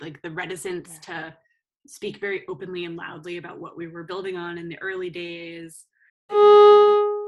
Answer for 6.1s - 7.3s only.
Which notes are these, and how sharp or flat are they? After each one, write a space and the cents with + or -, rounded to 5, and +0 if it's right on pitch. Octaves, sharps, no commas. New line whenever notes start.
G#4 +0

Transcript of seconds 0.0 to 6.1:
Like the reticence to speak very openly and loudly about what we were building on in the early days.